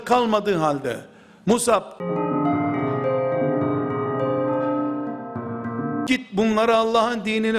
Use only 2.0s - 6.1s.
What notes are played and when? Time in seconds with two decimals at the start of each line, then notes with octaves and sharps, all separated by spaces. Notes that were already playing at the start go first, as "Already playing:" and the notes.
Already playing: F3 G#4
2.09 D#3
2.16 D4
2.31 D3
2.45 F5
2.53 A#2
2.74 C3 G#4
3.04 C5
3.31 D#3 G#4
3.41 D3
3.51 C3
3.61 A#2 G#4
3.90 G#4
4.05 C3
4.20 C5
4.48 D4
4.78 A#3
5.07 A#3
5.35 A#2 A#3
5.64 A#3
5.78 D3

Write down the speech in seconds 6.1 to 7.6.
git bunları Allah'ın dinini